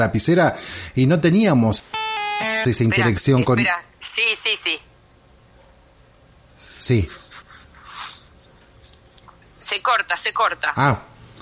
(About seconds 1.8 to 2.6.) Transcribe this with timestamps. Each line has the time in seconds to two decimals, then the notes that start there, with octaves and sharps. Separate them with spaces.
1.94 A4
2.17 G#4
2.41 A3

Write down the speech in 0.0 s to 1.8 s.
lapicera y no teníamos